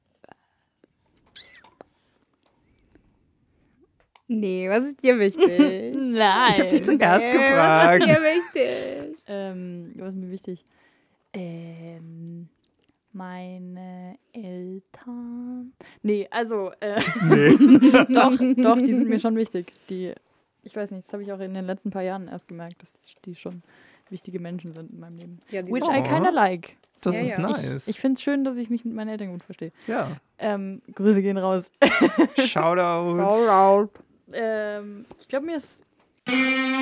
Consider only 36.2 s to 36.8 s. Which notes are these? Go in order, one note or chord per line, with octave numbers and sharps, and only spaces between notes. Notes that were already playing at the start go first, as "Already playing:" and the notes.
B3
C4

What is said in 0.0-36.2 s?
Nee, was ist dir wichtig? Nein. Ich habe dich zuerst Nee, gefragt. Was ist dir wichtig? Ähm, was ist mir wichtig? Ähm, meine Eltern. Nee, also, äh, Nee. doch, doch, die sind mir schon wichtig. Die, ich weiß nicht, das habe ich auch in den letzten paar Jahren erst gemerkt, dass die schon wichtige Menschen sind in meinem Leben. Ja, die Which I kinda like. Das Ja, ist ja. nice. Ich finde es schön, dass ich mich mit meinen Eltern gut verstehe. ja. Ähm, Grüße gehen raus. Shoutout. Alright. ähm, ich glaube, mir ist